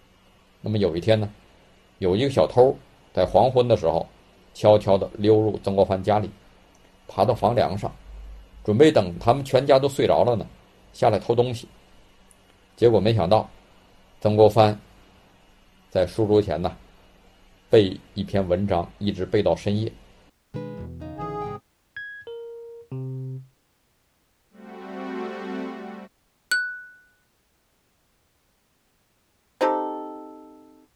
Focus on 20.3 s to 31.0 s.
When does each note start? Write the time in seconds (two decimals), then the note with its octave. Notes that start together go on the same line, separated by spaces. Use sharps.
20.54 B2 D#3 G#3 D4 B4
20.77 E2 B2 E3
21.00 C#3 D#4
21.18 A1 D3 E3 G#4
21.42 G#2 C3 G5
21.97 G#6
22.27 A#4
22.92 C3
24.50 G3 A3 C4 F#4
26.51 F#6
29.61 C4 D#4 G4 A4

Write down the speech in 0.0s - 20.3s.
那么有一天呢，有一个小偷在黄昏的时候，悄悄的溜入曾国藩家里，爬到房梁上，准备等他们全家都睡着了呢，下来偷东西。结果没想到，曾国藩在书桌前呢，背一篇文章，一直背到深夜，